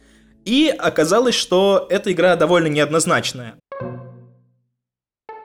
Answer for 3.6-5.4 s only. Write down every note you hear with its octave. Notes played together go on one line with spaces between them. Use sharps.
C#5
B2 F#3 A#3 C5
A4